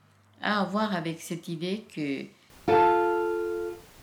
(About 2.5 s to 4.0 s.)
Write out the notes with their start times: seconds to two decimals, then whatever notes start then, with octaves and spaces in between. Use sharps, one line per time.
2.68 F4 A4 A5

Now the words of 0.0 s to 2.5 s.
a à voir avec cette idée que